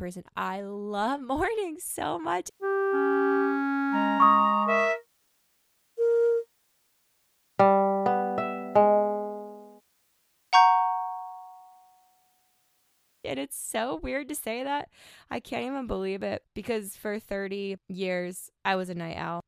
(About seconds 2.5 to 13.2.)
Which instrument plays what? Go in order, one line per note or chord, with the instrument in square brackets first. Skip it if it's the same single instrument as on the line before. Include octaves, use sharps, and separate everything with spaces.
[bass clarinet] G4
[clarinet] C#4
[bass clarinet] G#3 [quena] A#5
[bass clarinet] G#3 [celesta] C#6 D#6
[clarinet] A#4 [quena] E5
[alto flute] A#4
[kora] G3
B3
E5
G#3
[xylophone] F#5 A#5 C#6 G6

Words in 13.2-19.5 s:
And it's so weird to say that. I can't even believe it because for 30 years, I was a night owl.